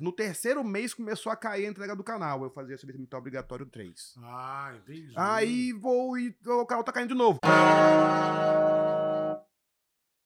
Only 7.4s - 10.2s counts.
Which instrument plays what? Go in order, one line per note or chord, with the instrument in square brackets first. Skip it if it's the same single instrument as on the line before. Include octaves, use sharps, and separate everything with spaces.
[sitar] G#2 D#3 F#3